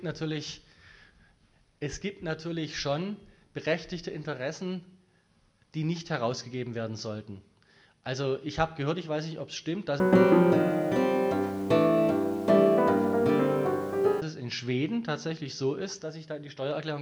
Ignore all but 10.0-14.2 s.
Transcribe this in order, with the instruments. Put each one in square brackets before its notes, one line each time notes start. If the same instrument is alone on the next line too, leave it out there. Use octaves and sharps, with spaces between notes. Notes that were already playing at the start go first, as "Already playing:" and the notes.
Already playing: [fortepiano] F#3 B3
[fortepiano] F#3 [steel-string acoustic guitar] G3 C4
[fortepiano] F3
[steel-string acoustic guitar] D#3
G3 C4
G2
E3 A3 D4
G2
[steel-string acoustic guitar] E3 A3 D4 [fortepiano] G3
[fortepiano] B3
[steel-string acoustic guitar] G2 [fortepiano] A#3
[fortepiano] A#3
[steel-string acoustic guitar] D3 G3
[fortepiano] C4
[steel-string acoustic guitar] G2 [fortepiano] F#4
[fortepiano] G4
[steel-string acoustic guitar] G3 [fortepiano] G#4